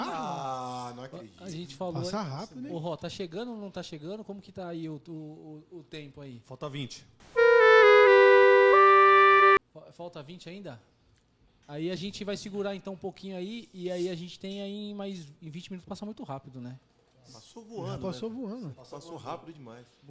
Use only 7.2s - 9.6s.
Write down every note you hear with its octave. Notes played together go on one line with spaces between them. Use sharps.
A#4 B4
A4
G#4
G4
D5
G4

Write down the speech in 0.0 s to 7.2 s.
Ah, não acredito. A gente falou. Passa rápido, né? Ró, tá chegando ou não tá chegando? Como que tá aí o, o, o, o tempo aí? Falta 20.